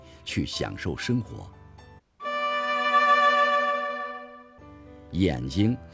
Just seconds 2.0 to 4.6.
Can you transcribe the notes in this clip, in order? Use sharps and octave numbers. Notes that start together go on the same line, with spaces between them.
B3 D5